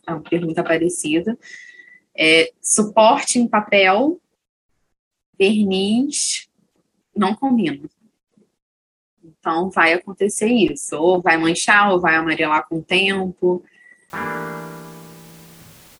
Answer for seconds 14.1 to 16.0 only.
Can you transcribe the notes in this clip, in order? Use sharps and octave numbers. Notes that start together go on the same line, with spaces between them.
E3 G3 A3 A#3 D4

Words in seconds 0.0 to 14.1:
uma pergunta parecida. É, suporte em papel, verniz, não combina. Então vai acontecer isso, ou vai manchar, ou vai amarelar com o tempo.